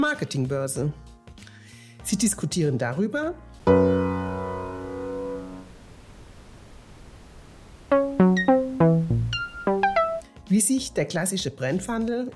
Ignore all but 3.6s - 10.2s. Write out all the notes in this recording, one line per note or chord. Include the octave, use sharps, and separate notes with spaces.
F#2 B4
C#4
F#3
A#6
C4
E3
A#1
F6
G3
G5
E5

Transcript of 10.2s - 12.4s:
wie sich der klassische Brandwandel